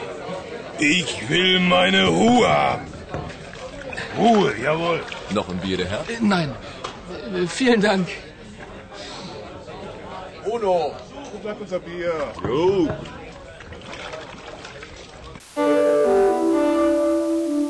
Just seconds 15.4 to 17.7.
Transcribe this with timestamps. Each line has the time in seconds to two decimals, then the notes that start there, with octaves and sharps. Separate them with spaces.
15.57 D4 B4
15.67 A4
15.73 B4
15.89 A4
16.04 B3 G4
16.28 E4
16.52 D4
17.46 D4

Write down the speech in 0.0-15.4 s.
Ich will meine Ruhe haben. Ruhe, jawohl. Noch ein Bier, der Herr? Äh, nein, Äh, vielen Dank. Uno. Sag unser Bier. Jo.